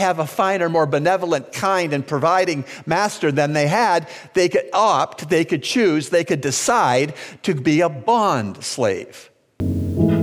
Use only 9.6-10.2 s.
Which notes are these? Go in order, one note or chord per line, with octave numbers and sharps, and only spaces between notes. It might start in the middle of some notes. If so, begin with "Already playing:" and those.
Already playing: F#1 E2 C3 D#3 F#3
G#2 E3 A3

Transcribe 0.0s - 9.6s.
have a finer, more benevolent, kind, and providing master than they had, they could opt, they could choose, they could decide to be a bond slave.